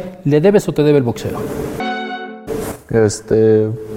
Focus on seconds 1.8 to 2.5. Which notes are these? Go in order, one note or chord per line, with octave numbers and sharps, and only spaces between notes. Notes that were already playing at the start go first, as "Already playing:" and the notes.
Already playing: F#3 A3 C4 F#5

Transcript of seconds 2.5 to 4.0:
Este,